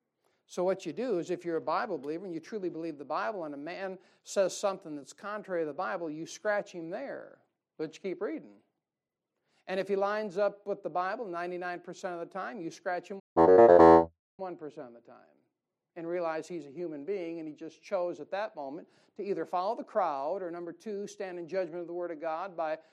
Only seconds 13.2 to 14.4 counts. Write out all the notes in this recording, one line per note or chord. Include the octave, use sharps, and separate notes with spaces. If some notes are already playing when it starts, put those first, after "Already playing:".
E2
F#2
A#2
F2
E2